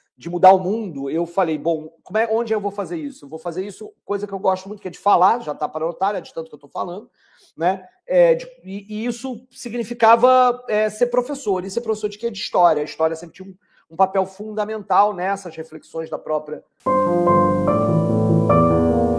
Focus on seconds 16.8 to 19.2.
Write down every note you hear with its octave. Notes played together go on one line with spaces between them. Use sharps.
G2 C5 C6
F3
G1 C5 C6
F3
A2 D5 D6
E3
A2
E3
E2 D5 D6
E2
A#3